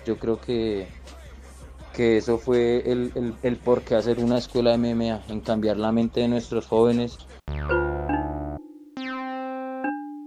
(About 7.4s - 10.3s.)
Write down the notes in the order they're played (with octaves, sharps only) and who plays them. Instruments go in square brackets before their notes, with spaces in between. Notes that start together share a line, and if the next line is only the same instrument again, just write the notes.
[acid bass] D2
[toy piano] F4 B4 C5
D4 D#4
[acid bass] C4
[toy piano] D4